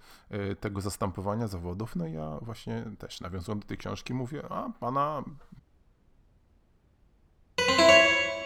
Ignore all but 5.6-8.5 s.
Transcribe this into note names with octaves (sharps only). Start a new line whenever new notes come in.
B4
C4
E4
C#5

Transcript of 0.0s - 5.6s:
e, tego zastępowania zawodów. No i ja właśnie też nawiązując do tej książki mówię, a pana